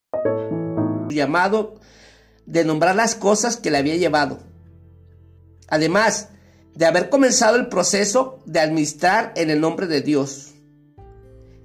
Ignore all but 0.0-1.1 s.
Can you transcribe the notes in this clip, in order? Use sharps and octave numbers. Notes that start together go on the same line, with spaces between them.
D#5
A2 A4 C#5
E3
A2 D#4